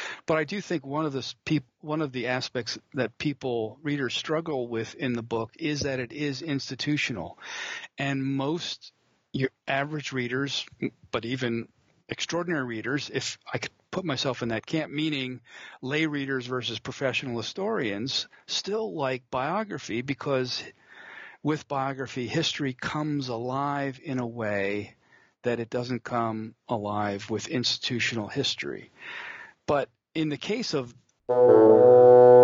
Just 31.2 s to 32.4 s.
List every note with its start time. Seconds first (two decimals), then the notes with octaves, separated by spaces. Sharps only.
31.29 B2
31.48 A2
31.68 B2